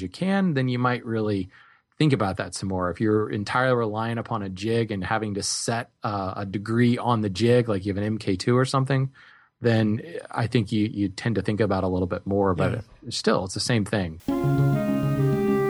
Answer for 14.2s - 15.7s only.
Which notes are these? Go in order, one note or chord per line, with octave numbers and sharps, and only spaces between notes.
C#4 F4
C#3
C#3
G#3 D#4
C#4
C#3
C#3 G4
G#3
C#4